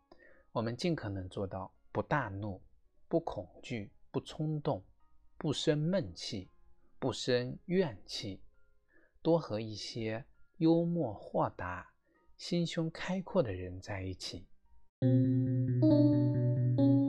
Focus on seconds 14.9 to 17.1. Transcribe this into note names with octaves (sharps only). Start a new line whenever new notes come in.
B2 C4
B2
B2
B2
D#4
B2 D4
B2
B2
B2
B2 C#4